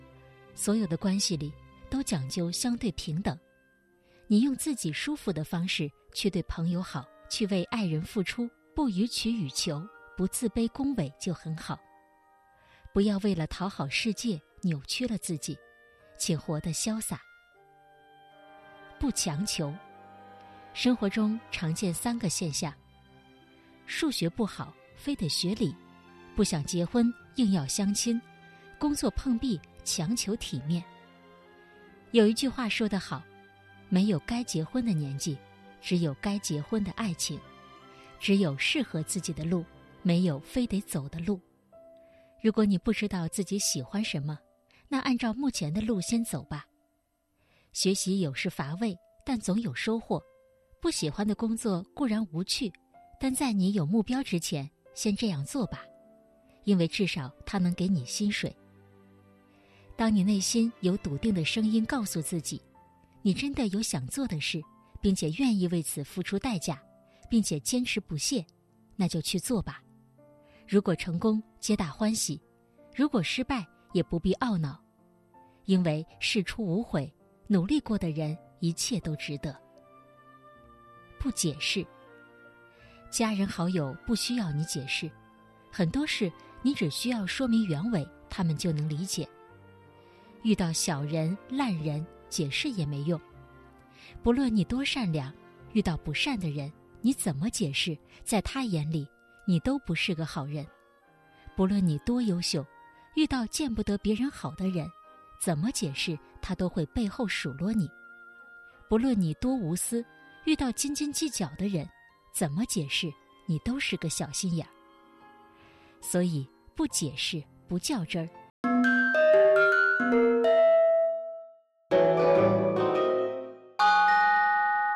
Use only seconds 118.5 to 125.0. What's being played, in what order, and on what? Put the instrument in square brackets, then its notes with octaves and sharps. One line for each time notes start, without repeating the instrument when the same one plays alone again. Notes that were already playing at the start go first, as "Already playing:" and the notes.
[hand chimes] B3
G6
D#5
G4
F6
F#6
B3
A#4
E5
[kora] E3 F#3 A3
C#4 B4 D5
A2 G3 D5
C4 D#4 F#4
A#4 D#5 E5
[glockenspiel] G#5 C#6 D#6 F#6
A#6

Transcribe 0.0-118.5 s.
所有的关系里都讲究相对平等，你用自己舒服的方式去对朋友好，去为爱人付出，不予取予求，不自卑恭维就很好。不要为了讨好世界扭曲了自己，请活得潇洒。不强求。生活中常见三个现象：数学不好，非得学理；不想结婚。硬要相亲，工作碰壁，强求体面。有一句话说得好：“没有该结婚的年纪，只有该结婚的爱情；只有适合自己的路，没有非得走的路。”如果你不知道自己喜欢什么，那按照目前的路先走吧。学习有时乏味，但总有收获；不喜欢的工作固然无趣，但在你有目标之前，先这样做吧。因为至少他能给你薪水。当你内心有笃定的声音告诉自己，你真的有想做的事，并且愿意为此付出代价，并且坚持不懈，那就去做吧。如果成功，皆大欢喜；如果失败，也不必懊恼，因为事出无悔，努力过的人一切都值得。不解释，家人好友不需要你解释，很多事。你只需要说明原委，他们就能理解。遇到小人、烂人，解释也没用。不论你多善良，遇到不善的人，你怎么解释，在他眼里，你都不是个好人。不论你多优秀，遇到见不得别人好的人，怎么解释，他都会背后数落你。不论你多无私，遇到斤斤计较的人，怎么解释，你都是个小心眼儿。所以。不解释，不较真儿，